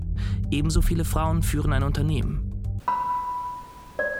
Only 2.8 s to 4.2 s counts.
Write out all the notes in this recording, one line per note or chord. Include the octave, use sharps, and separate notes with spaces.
B5
D5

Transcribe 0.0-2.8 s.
Ebenso viele Frauen führen ein Unternehmen.